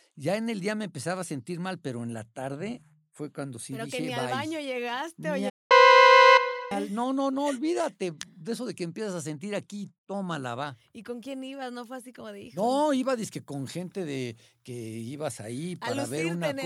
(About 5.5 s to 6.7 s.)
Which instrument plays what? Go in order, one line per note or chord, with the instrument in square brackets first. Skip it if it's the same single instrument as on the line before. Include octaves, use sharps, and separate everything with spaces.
[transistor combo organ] B4 C5